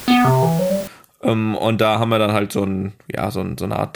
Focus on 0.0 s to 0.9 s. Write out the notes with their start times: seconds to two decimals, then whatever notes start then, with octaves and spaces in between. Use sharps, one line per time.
0.08 B3
0.25 C3
0.43 E3
0.59 F#3
0.69 G3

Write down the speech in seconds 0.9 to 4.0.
Ähm, und da haben wir dann halt so, ein, ja, so, ein, so eine Art